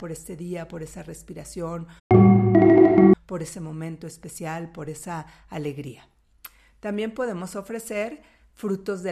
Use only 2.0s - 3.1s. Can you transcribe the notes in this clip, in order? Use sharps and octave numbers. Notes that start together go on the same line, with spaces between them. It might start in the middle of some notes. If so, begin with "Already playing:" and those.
A2 G3 F#4
E4
F#4
E4
F#4
E4
G3 F#4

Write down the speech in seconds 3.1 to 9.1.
por ese momento especial, por esa alegría. También podemos ofrecer frutos de